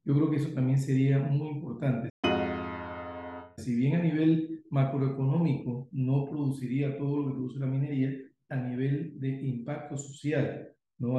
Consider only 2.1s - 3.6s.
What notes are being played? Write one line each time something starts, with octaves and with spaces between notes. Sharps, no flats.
F2 G#2 F4 F#4 D#7 F#7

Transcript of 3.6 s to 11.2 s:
Si bien a nivel macroeconómico no produciría todo lo que produce la minería, a nivel de impacto social, ¿no?